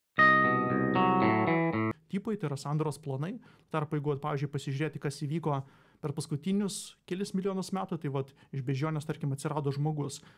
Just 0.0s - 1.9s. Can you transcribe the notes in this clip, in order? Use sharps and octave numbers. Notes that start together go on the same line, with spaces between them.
C2 D#5
B2
C2
F#3
A2
E3
A2